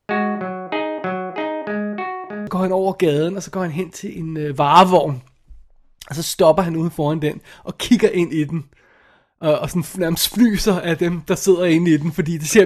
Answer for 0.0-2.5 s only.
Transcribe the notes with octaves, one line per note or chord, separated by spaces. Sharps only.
G#3 F#4
F#3
D#4 G#4
F#3
D#4 G#4
G#3
F#4
G#3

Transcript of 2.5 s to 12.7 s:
går han over gaden, og så går han hen til en øh, varevogn, og så stopper han ude foran den, og kigger ind i den, og, og sådan nærmest flyser af dem, der sidder inde i den, fordi det ser